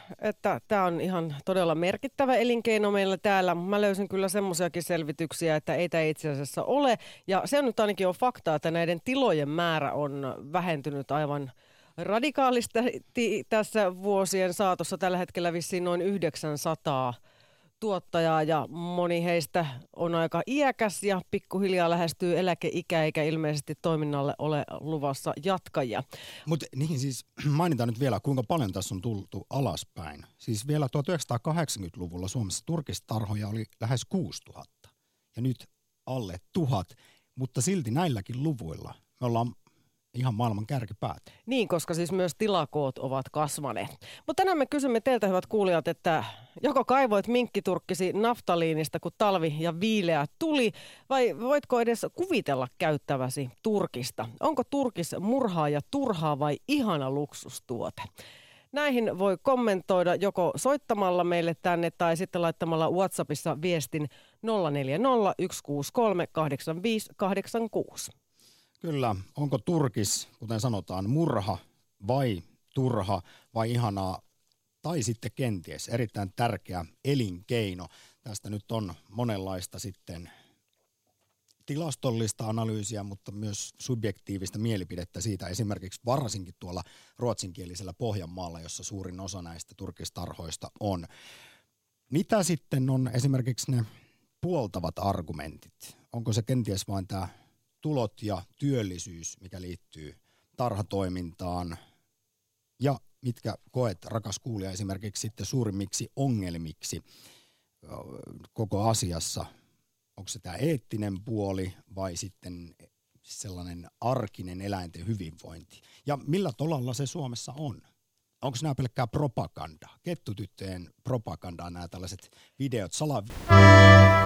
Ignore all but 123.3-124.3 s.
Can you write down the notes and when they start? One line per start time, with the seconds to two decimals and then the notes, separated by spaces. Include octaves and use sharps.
123.50 G2 E4 D5